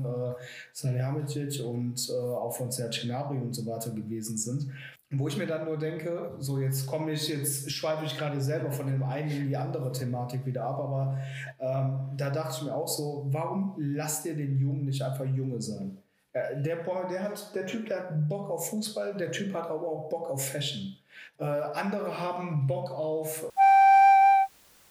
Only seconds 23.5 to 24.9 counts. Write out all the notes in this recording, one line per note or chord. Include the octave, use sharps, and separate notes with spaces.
G5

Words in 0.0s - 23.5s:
äh, Salihamidzic und äh, auch von Serge Gnabry und so weiter gewesen sind. Wo ich mir dann nur denke, so jetzt komme ich, jetzt schweife ich gerade selber von dem einen in die andere Thematik wieder ab, aber ähm, da dachte ich mir auch so, warum lasst ihr den Jungen nicht einfach Junge sein? Äh, der, der, hat, der Typ, der hat Bock auf Fußball, der Typ hat aber auch Bock auf Fashion. Äh, andere haben Bock auf,